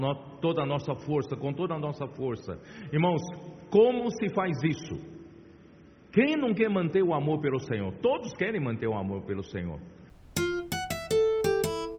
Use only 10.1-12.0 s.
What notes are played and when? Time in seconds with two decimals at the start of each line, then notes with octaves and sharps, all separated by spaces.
10.36 F4
10.72 F#5
10.90 E5
11.11 A4
11.44 G4
11.64 E4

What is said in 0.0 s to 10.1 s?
toda a nossa força, com toda a nossa força. Irmãos, como se faz isso? Quem não quer manter o amor pelo Senhor? Todos querem manter o amor pelo Senhor.